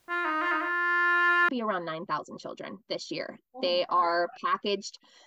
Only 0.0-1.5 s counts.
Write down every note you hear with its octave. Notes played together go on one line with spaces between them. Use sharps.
F4
D#4
F4
D#4
F4